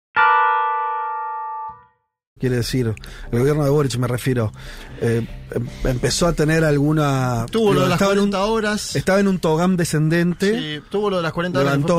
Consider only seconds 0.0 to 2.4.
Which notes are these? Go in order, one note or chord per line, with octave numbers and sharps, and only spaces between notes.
A#4 B4 A5 D6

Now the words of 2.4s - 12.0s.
Quiere decir, el gobierno de Boric me refiero, eh, em- empezó a tener alguna. Tuvo lo de las estaba en un- 40 horas. Estaba en un togam descendente. Sí, tuvo lo de las 40 horas que Levantó.